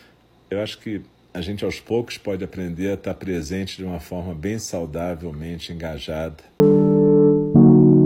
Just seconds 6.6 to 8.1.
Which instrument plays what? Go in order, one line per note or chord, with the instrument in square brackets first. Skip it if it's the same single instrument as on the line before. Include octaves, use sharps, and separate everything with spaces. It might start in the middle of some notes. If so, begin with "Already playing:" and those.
Already playing: [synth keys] D#3 G3 D4 A4
D3 F#3 A#3 D#4 F#4